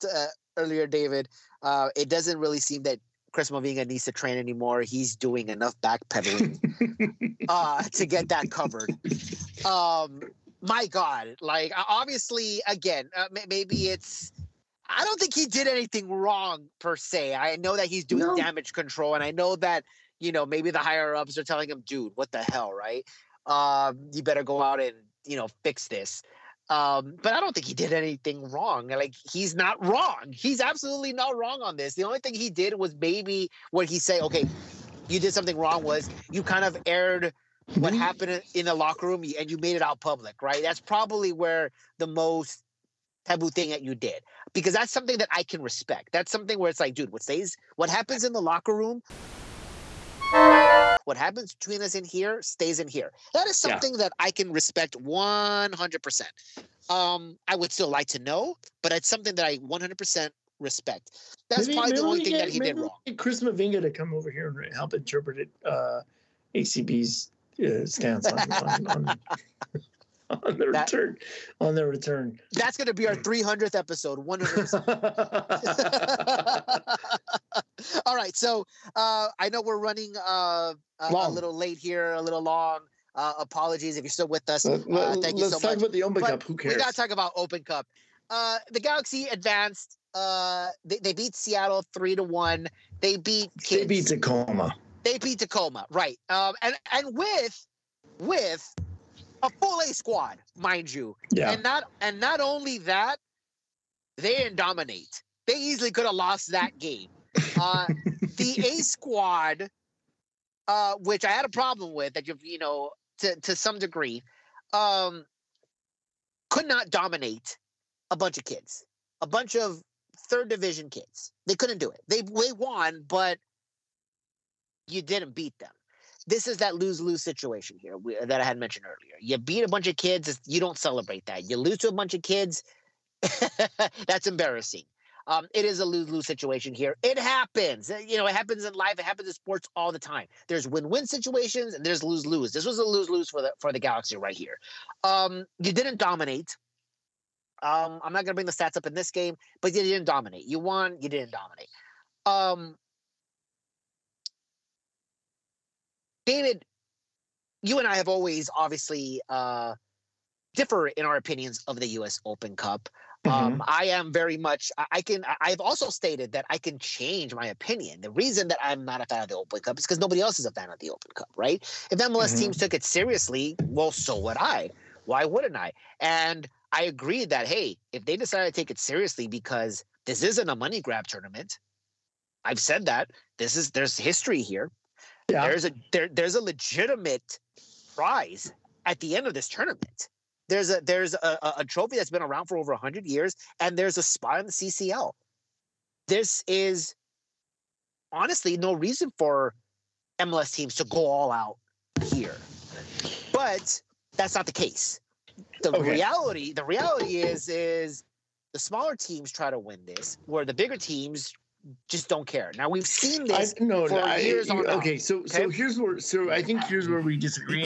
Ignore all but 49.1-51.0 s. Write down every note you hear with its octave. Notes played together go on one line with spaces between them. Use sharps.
C#6
D#4 C5 D#5 E5 A5 C#6
B4 D5 A5 B5
F5 F#6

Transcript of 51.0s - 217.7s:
what happens between us in here stays in here. That is Yeah. something that I can respect 100%. Um, I would still like to know, but it's something that I 100% respect. That's Maybe- probably the only thing get- that he maybe did we wrong. get Chris Mavinga to come over here and help interpret it, uh, ACB's uh, stance on, on, on, on the That- return. On the return. That's going to be our 300th episode, 100%. All right, so uh, I know we're running uh, a, a little late here, a little long. Uh, apologies if you're still with us. Let, Uh, thank you so talk much. about the Open But Cup. Who cares? We got to talk about Open Cup. Uh, the Galaxy advanced. Uh, they, they beat Seattle three to one. They beat kids. they beat Tacoma. They beat Tacoma, right? Um, and and with with a full A squad, mind you, Yeah. and not and not only that, they didn't dominate. They easily could have lost that game. Uh, the A squad, uh, which I had a problem with, that you you know to to some degree, um, could not dominate a bunch of kids, a bunch of third division kids. They couldn't do it. They they won, but you didn't beat them. This is that lose lose situation here we, that I had mentioned earlier. You beat a bunch of kids, you don't celebrate that. You lose to a bunch of kids, that's embarrassing. Um, it is a lose lose situation here. It happens. You know, it happens in life. It happens in sports all the time. There's win win situations and there's lose lose. This was a lose lose for the for the Galaxy right here. Um, you didn't dominate. Um, I'm not gonna bring the stats up in this game, but you didn't dominate. You won. You didn't dominate. Um, David, you and I have always obviously uh, differ in our opinions of the U.S. Open Cup. Um, I am very much. I, can. I've also stated that I can change my opinion. The reason that I'm not a fan of the Open Cup is because nobody else is a fan of the Open Cup, right? If MLS Mhm. teams took it seriously, well, so would I. Why wouldn't I? And I agree that hey, if they decide to take it seriously because this isn't a money grab tournament, I've said that this is there's history here. Yeah. There's a there, there's a legitimate prize at the end of this tournament. There's a there's a, a, trophy that's been around for over hundred years, and there's a spot in the CCL. This is honestly no reason for MLS teams to go all out here, but that's not the case. The Okay. reality, the reality is, is the smaller teams try to win this, where the bigger teams just don't care. Now we've seen I, this. no, for no, I, years on out. okay. So, so Okay? here's where. So I think here's where we disagree,